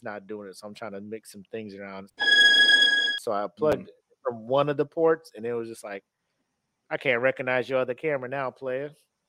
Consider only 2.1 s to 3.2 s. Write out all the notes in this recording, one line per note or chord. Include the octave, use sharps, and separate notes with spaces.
G#6